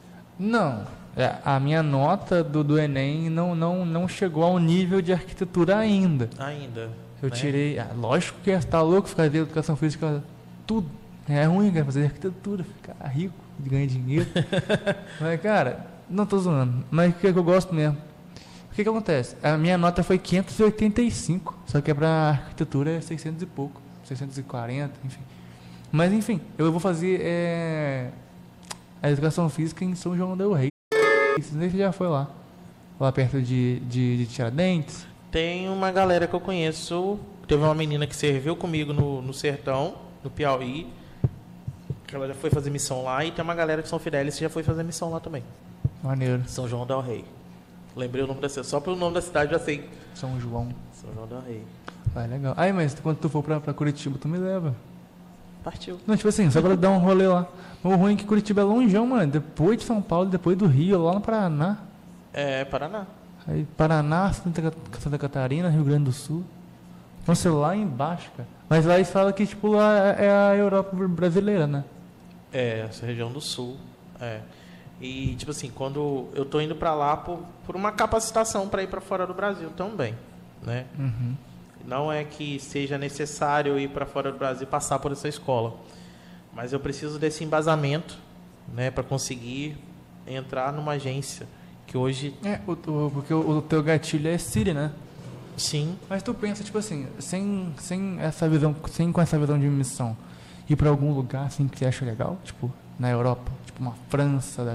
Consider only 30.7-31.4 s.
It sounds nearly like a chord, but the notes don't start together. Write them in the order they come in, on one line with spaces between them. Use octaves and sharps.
A4 C5 C#5 G#4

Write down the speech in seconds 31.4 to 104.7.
Não sei se você já foi lá. Lá perto de, de, de Tiradentes. Tem uma galera que eu conheço. Teve uma menina que serviu comigo no, no sertão, no Piauí. Que ela já foi fazer missão lá. E tem uma galera de São Fidélis que já foi fazer missão lá também. Maneiro. São João del Rei. Lembrei o nome da cidade. Só pelo nome da cidade já sei. São João. São João del Rei. Ah, legal. Aí, mas quando tu for pra, pra Curitiba, tu me leva. Partiu. Não, tipo assim, só pra dar um rolê lá. O ruim é que Curitiba é longeão, mano. Depois de São Paulo, depois do Rio, lá no Paraná. É, Paraná. Aí Paraná, Santa, Santa Catarina, Rio Grande do Sul. Então, sei lá embaixo, cara. Mas lá eles falam que, tipo, lá é a Europa brasileira, né? É, essa região do sul. É. E, tipo assim, quando eu tô indo pra lá por, por uma capacitação para ir para fora do Brasil também, né? Uhum. Não é que seja necessário ir para fora do Brasil passar por essa escola, mas eu preciso desse embasamento, né, para conseguir entrar numa agência que hoje, É, o, o- porque o, o teu gatilho é Síria, né? sim, Mas tu pensa, tipo assim, sem, sem essa visão, sem com essa visão de missão, ir pra algum lugar assim que você acha legal, tipo, na Europa, uma França da